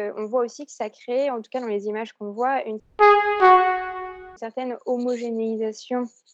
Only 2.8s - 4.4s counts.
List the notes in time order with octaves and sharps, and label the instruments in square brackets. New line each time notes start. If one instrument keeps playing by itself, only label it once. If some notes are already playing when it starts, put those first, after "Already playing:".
[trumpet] G#4
F#4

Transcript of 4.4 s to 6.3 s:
certaine homogénéisation